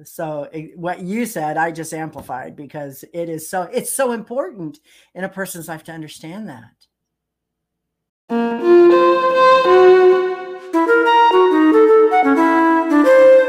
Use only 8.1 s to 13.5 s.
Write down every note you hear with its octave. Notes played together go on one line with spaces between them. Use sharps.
A#3
F4
C5
C5
F#4
E4
A#4
A#5
F#4
D#4
A4
A4
F#5
C#4
E4
D4
C5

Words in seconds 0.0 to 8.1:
So it- what you said, I just amplified because it is so it's so important in a person's life to understand that.